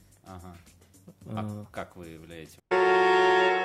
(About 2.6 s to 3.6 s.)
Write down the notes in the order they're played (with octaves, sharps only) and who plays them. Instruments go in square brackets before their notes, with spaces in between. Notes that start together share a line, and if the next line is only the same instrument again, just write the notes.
[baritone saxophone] F#3 [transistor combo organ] F4 A4 A#4